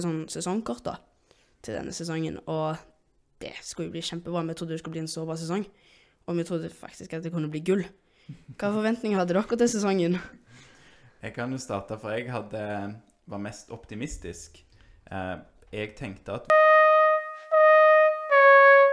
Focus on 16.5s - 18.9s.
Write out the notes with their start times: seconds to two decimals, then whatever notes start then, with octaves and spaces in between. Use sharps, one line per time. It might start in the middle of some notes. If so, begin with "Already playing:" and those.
Already playing: D#5
17.52 D#5
18.31 C#5